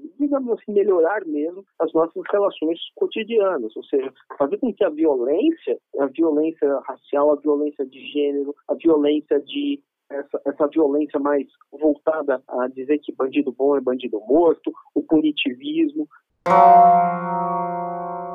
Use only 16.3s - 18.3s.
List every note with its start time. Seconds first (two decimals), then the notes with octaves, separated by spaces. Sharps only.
16.46 F3 F#3